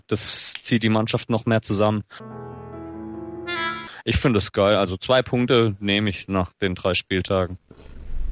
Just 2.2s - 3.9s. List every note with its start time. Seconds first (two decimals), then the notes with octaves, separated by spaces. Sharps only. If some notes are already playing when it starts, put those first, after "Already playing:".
Already playing: B2 A3
2.31 E2
2.52 E2
2.73 E4
2.93 A2
3.14 F3
3.35 F3
3.47 F4
3.55 D2 E4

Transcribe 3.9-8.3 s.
Ich finde es geil. Also zwei Punkte nehme ich nach den drei Spieltagen.